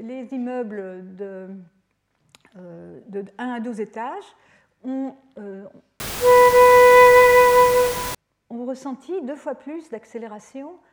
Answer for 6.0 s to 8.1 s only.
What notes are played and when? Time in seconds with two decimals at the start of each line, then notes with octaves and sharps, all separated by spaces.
6.22 B4
6.52 B4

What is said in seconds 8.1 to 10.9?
ont ressenti deux fois plus d'accélération